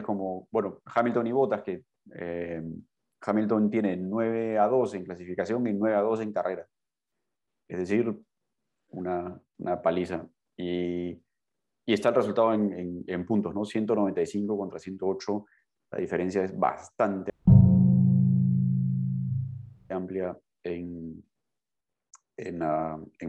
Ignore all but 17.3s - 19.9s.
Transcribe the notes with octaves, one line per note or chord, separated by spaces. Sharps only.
G#2 C3 F#3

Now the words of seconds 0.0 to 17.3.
como, bueno, Hamilton y Bottas, que eh, Hamilton tiene 9 a 2 en clasificación y 9 a 2 en carrera. Es decir, una, una paliza. Y, y, está el resultado en, en, puntos, ¿no? 195 contra 108. La diferencia es bastante